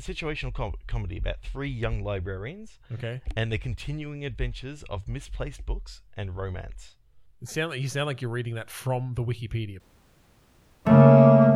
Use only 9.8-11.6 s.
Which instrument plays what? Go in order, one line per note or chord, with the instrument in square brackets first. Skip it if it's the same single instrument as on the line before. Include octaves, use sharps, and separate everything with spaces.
[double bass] C#3 A#3 [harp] A3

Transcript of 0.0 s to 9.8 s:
situational com- comedy about three young librarians okay. and the continuing adventures of misplaced books and romance. You sound like you sound like you're reading that from the Wikipedia